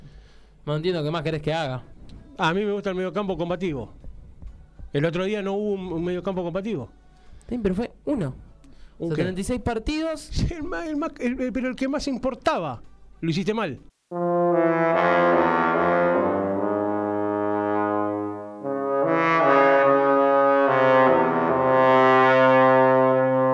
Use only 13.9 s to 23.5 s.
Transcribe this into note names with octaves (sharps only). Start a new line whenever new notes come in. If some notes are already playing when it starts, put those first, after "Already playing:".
F3
E3
F2
E2
F2
G2
G#2
C#3
E3
C#3
C#3
C3
E2
C3
C3